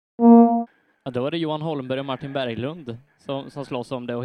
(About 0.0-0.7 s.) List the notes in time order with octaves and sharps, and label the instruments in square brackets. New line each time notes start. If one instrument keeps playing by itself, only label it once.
[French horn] A#3